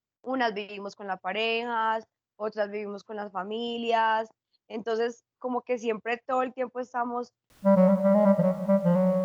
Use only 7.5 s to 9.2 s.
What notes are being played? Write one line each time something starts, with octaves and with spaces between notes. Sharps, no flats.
G3
F#3
G3
G3
G#3
G3
F3
F#3
G3
F3
F#3